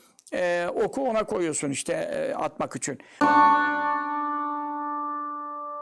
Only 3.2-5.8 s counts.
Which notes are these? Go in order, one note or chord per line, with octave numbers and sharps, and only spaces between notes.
D4 C#6